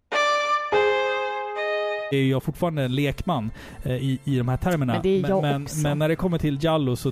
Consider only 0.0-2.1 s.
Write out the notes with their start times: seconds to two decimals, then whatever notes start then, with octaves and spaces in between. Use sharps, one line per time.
0.12 D5 D6
0.72 G#4 C5
1.56 D#5